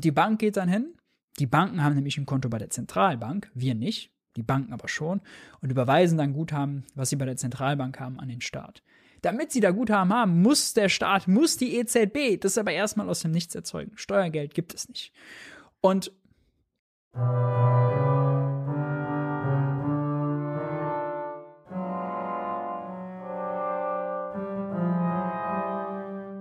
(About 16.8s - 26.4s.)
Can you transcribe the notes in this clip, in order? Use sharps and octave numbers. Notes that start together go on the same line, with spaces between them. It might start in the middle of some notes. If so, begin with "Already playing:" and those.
B2 E4 G4 B4 D5
B2
C#3
D3 B3 D4 G4 A#4
D3
C#3
D3
D4 F4 A4
D#3
F#3 G#3 B3 D4 F4
F#3
D4 G4 C5
G3
F3 E4 G#4 C5 D#5
F#3
G3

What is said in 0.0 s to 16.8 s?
die Bank geht dann hin. Die Banken haben nämlich ein Konto bei der Zentralbank, wir nicht die Banken aber schon, und überweisen dann Guthaben, was sie bei der Zentralbank haben, an den Staat. Damit sie da Guthaben haben, muss der Staat, muss die EZB das aber erstmal aus dem Nichts erzeugen. Steuergeld gibt es nicht. Und